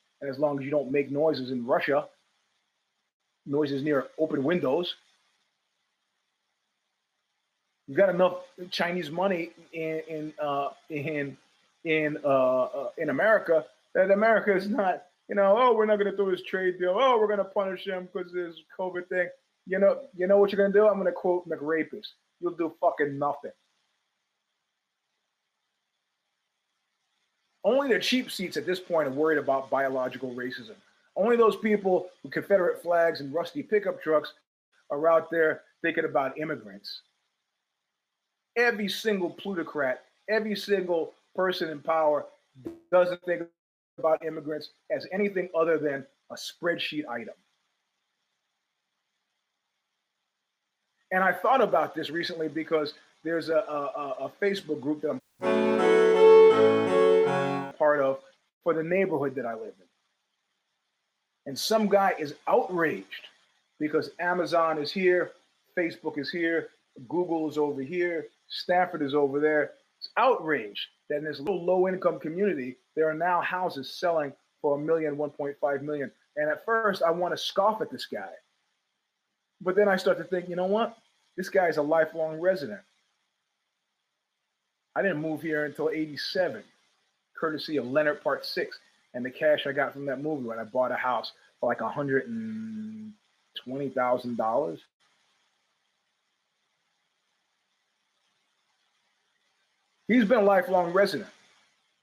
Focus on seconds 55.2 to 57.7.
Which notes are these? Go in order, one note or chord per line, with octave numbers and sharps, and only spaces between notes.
B2 F#3 A3 C#4 A4
F#3 B3 E4 A4
F#3 C#4 A4
A2 E3 C#4 A4
F#3 C#4 A4
C#3 F#3 C#4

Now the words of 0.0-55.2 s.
as long as you don't make noises in Russia, noises near open windows. You've got enough Chinese money in in uh, in in uh, uh, in America that America is not, you know, oh, we're not going to do this trade deal. Oh, we're going to punish them because this COVID thing. You know, you know what you're going to do? I'm going to quote McRapist. You'll do fucking nothing. Only the cheap seats at this point are worried about biological racism. Only those people with Confederate flags and rusty pickup trucks are out there thinking about immigrants. Every single plutocrat, every single person in power doesn't think about immigrants as anything other than a spreadsheet item. And I thought about this recently because there's a, a, a, Facebook group that I'm